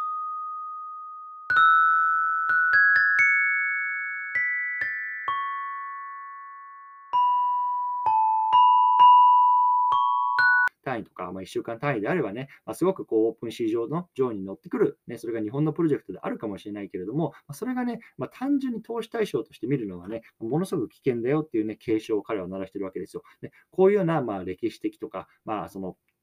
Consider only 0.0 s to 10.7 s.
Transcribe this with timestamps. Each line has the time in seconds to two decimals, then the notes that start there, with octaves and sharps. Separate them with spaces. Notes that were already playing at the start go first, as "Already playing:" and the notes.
Already playing: D#6
1.50 F#6
1.57 E6
2.49 F#6
2.73 G#6
2.96 A6
3.19 C#7
4.35 B6
4.81 A6
5.28 C#6
7.13 B5
8.06 A5
8.53 B5
9.00 B5
9.92 C#6
10.39 F#6